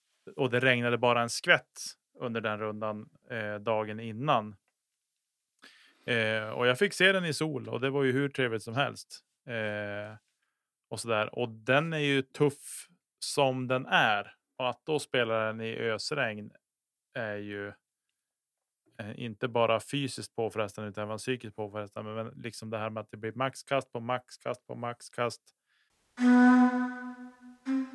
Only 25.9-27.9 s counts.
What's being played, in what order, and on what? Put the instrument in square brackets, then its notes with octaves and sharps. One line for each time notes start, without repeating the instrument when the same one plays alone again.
[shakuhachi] B3
C4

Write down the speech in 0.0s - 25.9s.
och det regnade bara en skvätt under den rundan eh, dagen innan. Eh, och jag fick se den i sol och det var ju hur trevligt som helst. Eh, och sådär. Och den är ju tuff som den är. Och att då spela den i ösregn är ju eh, inte bara fysiskt påfrestande utan även psykiskt påfrestande. Men liksom det här med att det blir maxkast på maxkast på maxkast.